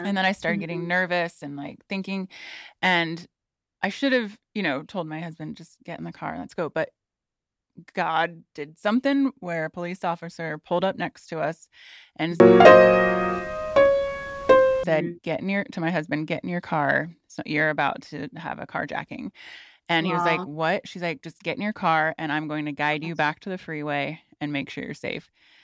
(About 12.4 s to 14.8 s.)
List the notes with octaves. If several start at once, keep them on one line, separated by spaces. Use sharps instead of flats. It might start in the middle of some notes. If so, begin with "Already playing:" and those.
Already playing: A#2 F#3 A#3 C#5
F5
C5 D#5
C#5
C5